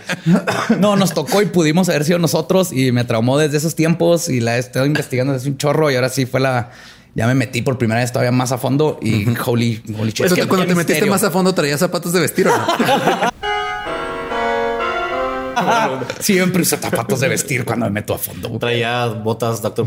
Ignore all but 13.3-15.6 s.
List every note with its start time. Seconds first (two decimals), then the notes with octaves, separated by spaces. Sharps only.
13.42 G#4 F#5 G5
13.85 B2 D#3 E3 C4 C#4 E4
14.30 A#3 C#4 B4
14.79 F4 F#4 C5 E5 F5
15.12 C4 G4